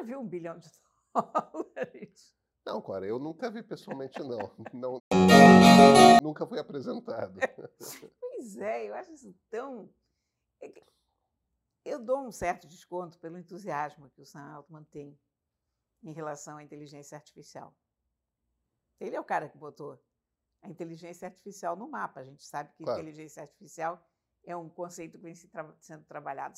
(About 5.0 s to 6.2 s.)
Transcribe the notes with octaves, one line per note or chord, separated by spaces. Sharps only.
F#2
C#3 A#3 D#4 A#4
F#2
C#3 A#3 D#4 A#4
C#3
A#3 D#4 F#4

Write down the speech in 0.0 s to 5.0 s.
viu um bilhão de dólares? Não, Cora, eu nunca vi pessoalmente, não. não